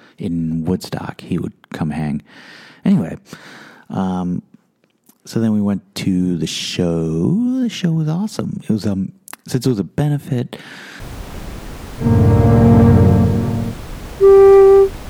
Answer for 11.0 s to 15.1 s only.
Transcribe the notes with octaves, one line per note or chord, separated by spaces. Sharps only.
C2 F#2 A2 D3 F#3 A#3
G4